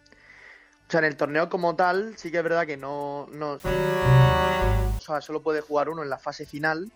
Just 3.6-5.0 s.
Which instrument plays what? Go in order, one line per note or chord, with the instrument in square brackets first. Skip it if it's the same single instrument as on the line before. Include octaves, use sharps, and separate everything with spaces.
[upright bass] D#3 C4 [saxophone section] F#3 G3
[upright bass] B1 C3
D#2
G#1